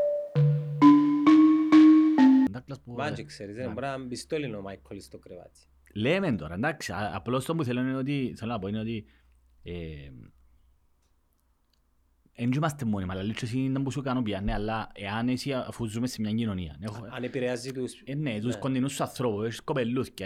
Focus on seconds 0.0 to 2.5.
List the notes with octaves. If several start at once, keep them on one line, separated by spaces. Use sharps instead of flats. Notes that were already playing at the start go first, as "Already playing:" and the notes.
Already playing: D5
D3
D4
D#4
D#4
C4